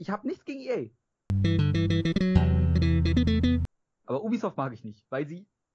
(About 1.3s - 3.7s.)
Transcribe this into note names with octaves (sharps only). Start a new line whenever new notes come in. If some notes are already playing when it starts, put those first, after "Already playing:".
Already playing: G2
E3
D3
E3
E3
E3
G3
F#3
E2 C3
F#3
E3
E3
B3
A3
B3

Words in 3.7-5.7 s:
aber Ubisoft mag ich nicht, weil sie